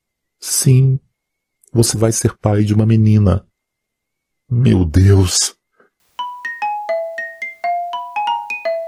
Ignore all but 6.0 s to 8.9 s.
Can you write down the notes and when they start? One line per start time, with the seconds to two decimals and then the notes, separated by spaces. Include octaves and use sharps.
6.19 B5
6.45 A#6
6.62 G#5
6.89 E5
7.18 A#6
7.42 C7
7.64 F5
7.93 B5
8.16 G#5
8.27 A#5
8.50 D#7
8.65 E5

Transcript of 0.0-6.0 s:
Sim. Você vai ser pai de uma menina. Meu Deus!